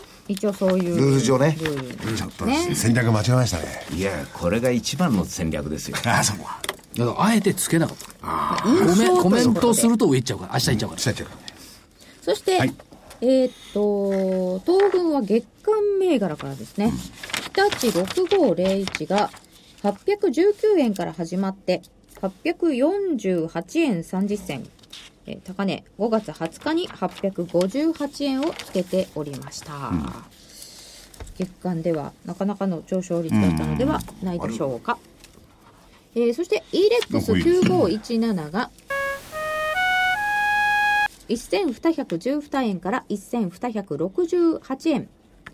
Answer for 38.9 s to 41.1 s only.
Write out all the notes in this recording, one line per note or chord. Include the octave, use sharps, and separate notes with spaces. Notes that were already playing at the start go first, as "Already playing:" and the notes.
Already playing: C#5
D#5
F#5
G#5